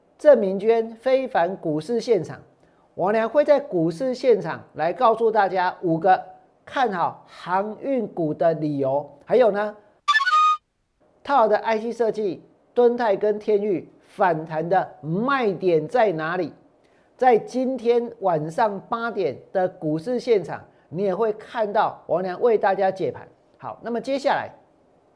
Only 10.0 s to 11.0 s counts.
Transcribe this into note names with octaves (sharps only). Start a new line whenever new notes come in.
D6
A6
C#6
F#6
D#6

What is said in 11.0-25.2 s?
套的 IC 设计、敦泰跟天域反弹的卖点在哪里？在今天晚上八点的股市现场，你也会看到王良为大家解盘。好，那么接下来